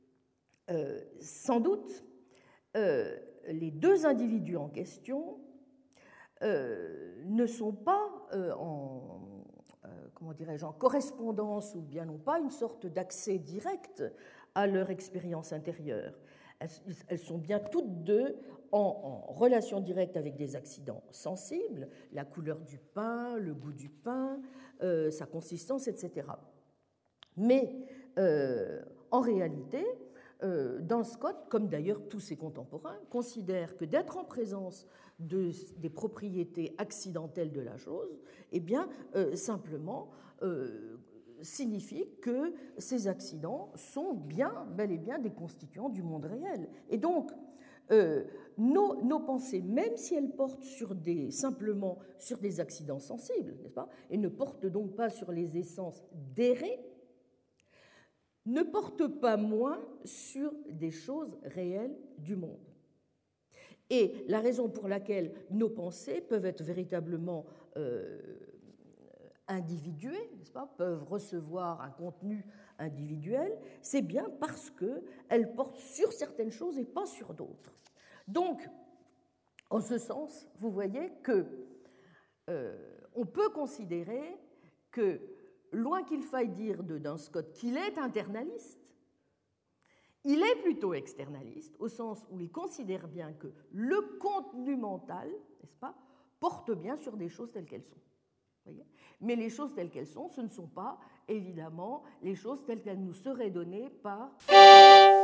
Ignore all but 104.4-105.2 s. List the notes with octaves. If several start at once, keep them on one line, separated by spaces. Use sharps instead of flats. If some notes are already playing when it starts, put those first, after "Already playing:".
G4 D5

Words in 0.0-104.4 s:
euh, sans doute, euh, les deux individus en question ne sont pas en, comment dirais-je, en correspondance ou bien non pas une sorte d'accès direct à leur expérience intérieure. Elles sont bien toutes deux en, relation directe avec des accidents sensibles, la couleur du pain, le goût du pain, euh, sa consistance, etc. Mais euh, en réalité, euh, dans Scott, comme d'ailleurs tous ses contemporains, considère que d'être en présence de, des propriétés accidentelles de la chose, eh bien, simplement, signifie que ces accidents sont bien, bel et bien des constituants du monde réel. Et donc, euh, nos, nos, pensées, même si elles portent sur des, simplement sur des accidents sensibles, n'est-ce pas, et ne portent donc pas sur les essences d'errer, ne portent pas moins sur des choses réelles du monde. Et la raison pour laquelle nos pensées peuvent être véritablement euh, individuées, n'est-ce pas, peuvent recevoir un contenu individuel, c'est bien parce qu'elles portent sur certaines choses et pas sur d'autres. Donc, en ce sens, vous voyez que euh, on peut considérer que, loin qu'il faille dire de Scott qu'il est internaliste, Il est plutôt externaliste, au sens où il considère bien que le contenu mental, n'est-ce pas, porte bien sur des choses telles qu'elles sont. Mais les choses telles qu'elles sont, ce ne sont pas évidemment les choses telles qu'elles nous seraient données par